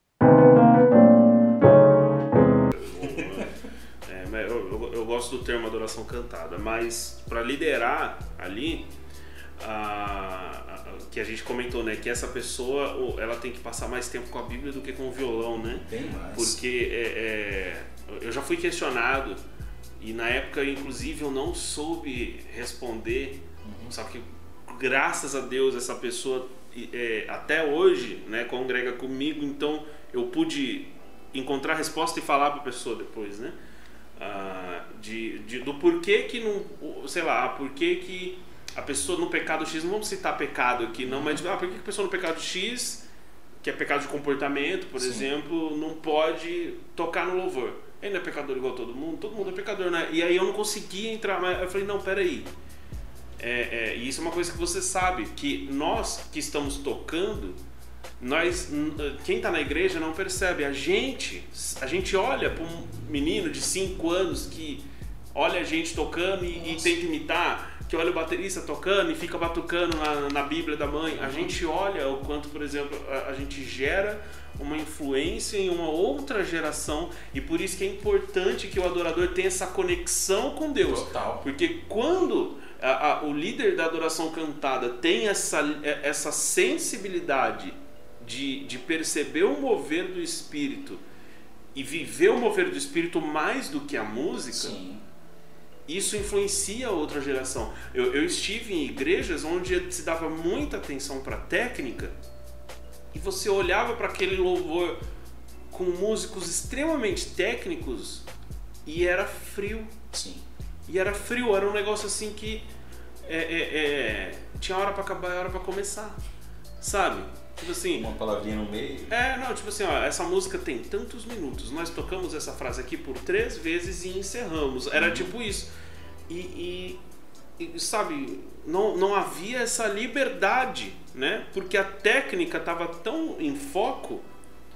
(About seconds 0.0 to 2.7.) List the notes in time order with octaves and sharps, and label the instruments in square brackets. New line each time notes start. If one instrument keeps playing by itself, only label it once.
[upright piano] D2 C3 D#3 B3
B3
A#3
B3
A#2 F#3 A3 C4 D4
D2 C#3 F#3 A3 C#4 D#4
E2 C3 E3 G#3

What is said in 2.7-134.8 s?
ou- é, mas eu, eu, eu gosto do termo adoração cantada, mas para liderar ali, a- a- que a gente comentou, né? Que essa pessoa, ela tem que passar mais tempo com a Bíblia do que com o violão, né? Bem mais. Porque é, é, eu já fui questionado e na época, inclusive, eu não soube responder. Só que, graças a Deus, essa pessoa é, até hoje né, congrega comigo, então eu pude encontrar a resposta e falar para a pessoa depois, né? Ah, de, de- do porquê que não. Sei lá, porquê que a pessoa no pecado X, não vamos citar pecado aqui, não, mas ah, por que que a pessoa no pecado X que é pecado de comportamento, por Sim. exemplo, não pode tocar no louvor. Ele não é pecador igual todo mundo? Todo mundo é pecador, né? E aí eu não conseguia entrar, mas eu falei, não, peraí. É, é, e isso é uma coisa que você sabe, que nós que estamos tocando, nós, quem está na igreja não percebe. A gente, a gente olha para um menino de 5 anos que olha a gente tocando e, e tenta imitar, que olha o baterista tocando e fica batucando na, na Bíblia da mãe. A gente olha o quanto, por exemplo, a, a gente gera uma influência em uma outra geração e por isso que é importante que o adorador tenha essa conexão com Deus. Total. Porque quando a- a- o líder da adoração cantada tem essa, é- essa sensibilidade de, de perceber o mover do Espírito e viver o mover do Espírito mais do que a música, Sim. Isso influencia a outra geração. Eu, eu estive em igrejas onde se dava muita atenção para técnica e você olhava para aquele louvor com músicos extremamente técnicos e era frio. Sim. E era frio, era um negócio assim que é, é, é, tinha hora pra acabar e hora pra começar. Sabe? Tipo assim. Uma palavrinha no meio. É, não, tipo assim, ó, essa música tem tantos minutos, nós tocamos essa frase aqui por três vezes e encerramos. Era tipo isso. E, e- e, sabe, não, não havia essa liberdade, né? Porque a técnica estava tão em foco